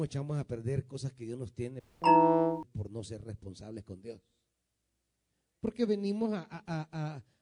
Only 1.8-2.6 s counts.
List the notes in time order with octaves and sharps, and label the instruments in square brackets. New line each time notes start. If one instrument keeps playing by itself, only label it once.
[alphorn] E3 [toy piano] D#4 A#5 B5